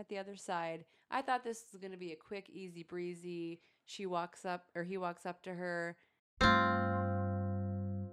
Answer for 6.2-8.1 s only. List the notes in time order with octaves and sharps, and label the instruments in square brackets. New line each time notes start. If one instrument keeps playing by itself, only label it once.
[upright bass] G2 A3 [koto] C4 F4